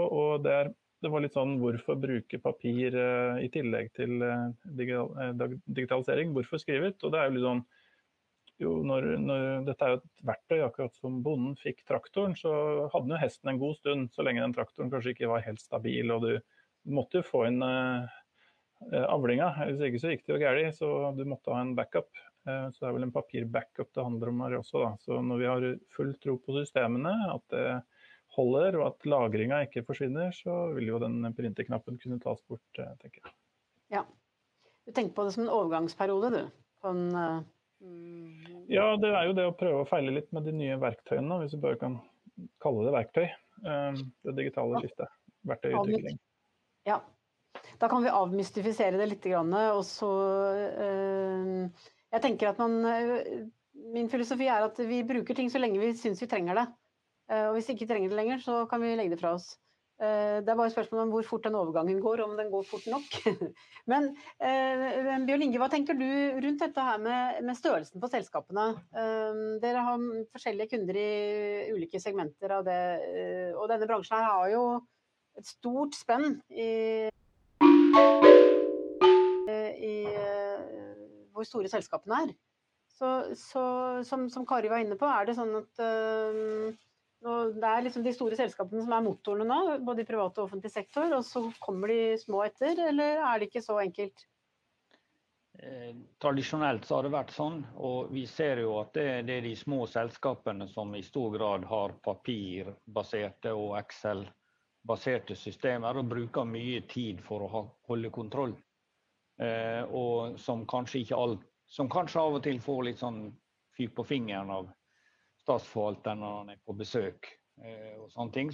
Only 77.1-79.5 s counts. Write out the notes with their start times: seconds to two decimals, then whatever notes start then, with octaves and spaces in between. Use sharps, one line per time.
77.61 D4 E4 F4
77.93 C#5 E5 A5 C#6
78.22 D#4 F#4 G#4 B4 C#5 D5
79.01 F#4 A5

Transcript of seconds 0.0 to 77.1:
og det, er, det var litt sånn hvorfor bruke papir uh, i tillegg til digital, uh, digitalisering? Hvorfor skrive ut? Og det er jo litt sånn jo, når, når, dette er jo et verktøy, akkurat som bonden fikk traktoren, så hadde jo hesten en god stund, så lenge den traktoren kanskje ikke var helt stabil. og du måtte jo få inn avlinga, hvis ikke så gikk det jo galt. Så du måtte ha en backup. Eh, så det er vel en papirbackup det handler om her også. Da. Så når vi har full tro på systemene, at det holder og at lagringa ikke forsvinner, så vil jo den printerknappen kunne tas bort, eh, tenker jeg. Ja. Du tenker på det som en overgangsperiode, du? En, uh... Mm. Ja, det er jo det å prøve å feile litt med de nye verktøyene, hvis vi bare kan kalle det verktøy. Det digitale skiftet. Verktøyutvikling. Ja. Da kan vi avmystifisere det litt, og så uh jeg tenker at man eh, Min filosofi er at vi bruker ting så lenge vi syns vi trenger det. Eh, og hvis vi ikke trenger det lenger, så kan vi legge det fra oss. Eh, det er bare spørsmål om hvor fort den overgangen går, om den går fort nok. Men Bjørn Inge, hva tenker du rundt dette her med, med størrelsen på selskapene? Dere har forskjellige kunder i ulike segmenter av det, og denne bransjen her har jo et stort spenn i,